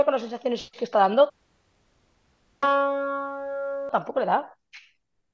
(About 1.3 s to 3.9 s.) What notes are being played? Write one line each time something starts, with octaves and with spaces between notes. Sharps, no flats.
C#4